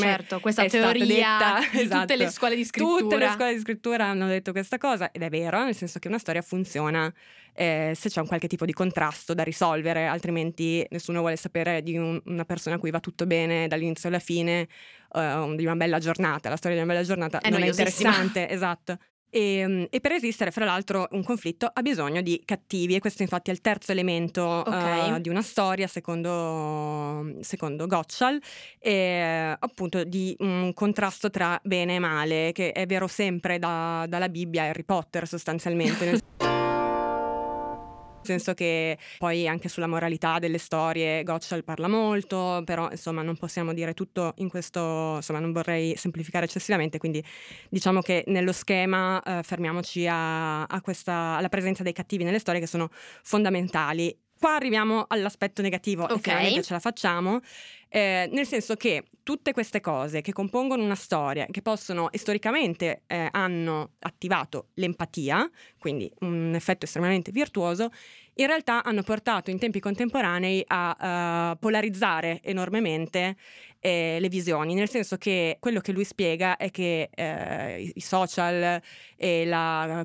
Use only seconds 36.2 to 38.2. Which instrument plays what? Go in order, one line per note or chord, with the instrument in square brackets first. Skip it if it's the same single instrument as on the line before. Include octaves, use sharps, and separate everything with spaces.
[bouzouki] C3 A#3 D4 F4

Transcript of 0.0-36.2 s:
me certo, questa è teoria detta, di esatto. tutte le scuole di scrittura. Tutte le scuole di scrittura hanno detto questa cosa ed è vero, nel senso che una storia funziona eh, se c'è un qualche tipo di contrasto da risolvere, altrimenti nessuno vuole sapere di un, una persona a cui va tutto bene dall'inizio alla fine, uh, di una bella giornata. La storia di una bella giornata è non è interessante, esatto. E, ehm, e, per esistere, fra l'altro, un conflitto ha bisogno di cattivi, e questo infatti è il terzo elemento okay. uh, di una storia, secondo, secondo Gottschall, e, appunto di un contrasto tra bene e male, che è vero sempre da, dalla Bibbia a Harry Potter sostanzialmente, nel